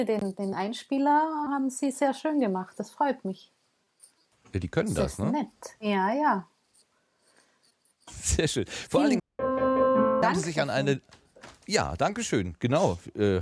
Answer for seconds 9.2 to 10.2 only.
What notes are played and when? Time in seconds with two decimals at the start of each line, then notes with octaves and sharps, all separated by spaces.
9.39 C4
9.58 C4
9.76 C4
9.95 A3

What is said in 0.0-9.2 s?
den, den Einspieler haben sie sehr schön gemacht. Das freut mich. Ja, die können das, ist ne? nett. Ja, ja. Sehr schön. Vor allen Vielen